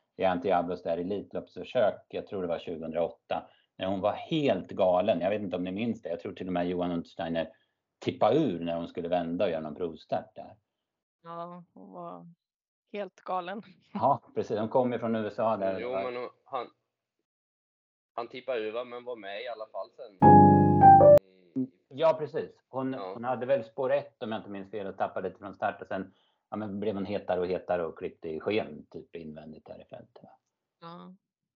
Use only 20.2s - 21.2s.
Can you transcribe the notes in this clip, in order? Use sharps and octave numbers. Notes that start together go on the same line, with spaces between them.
G2 D3 F3 G#3 C4 G#5
G5
D5